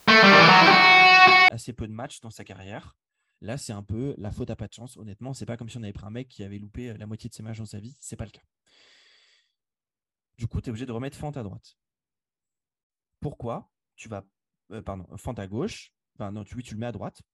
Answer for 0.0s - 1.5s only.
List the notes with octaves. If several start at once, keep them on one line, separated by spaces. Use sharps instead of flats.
A3
G3
D#3
E3
F#3
E4
G4
F#4
F#4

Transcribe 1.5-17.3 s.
assez peu de matchs dans sa carrière. Là, c'est un peu la faute à pas de chance. Honnêtement, c'est pas comme si on avait pris un mec qui avait loupé la moitié de ses matchs dans sa vie. C'est pas le cas. Du coup, tu es obligé de remettre Fante à droite pourquoi tu vas, euh, pardon, Fante à gauche, enfin non, tu, tu le mets à droite,